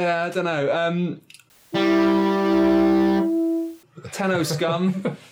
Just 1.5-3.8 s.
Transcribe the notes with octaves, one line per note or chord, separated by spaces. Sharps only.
G3 E4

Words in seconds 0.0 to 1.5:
yeah, I don't know. Um,